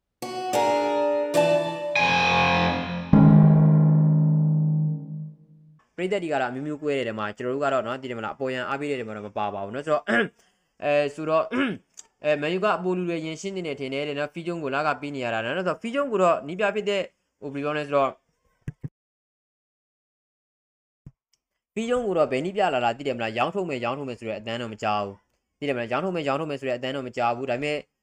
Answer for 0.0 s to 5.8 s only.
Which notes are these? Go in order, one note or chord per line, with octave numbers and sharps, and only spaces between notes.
F#4
D4 G#4 A#4
E3 D5 D#5 A5
F2 G#5
D#3 G#3 C#4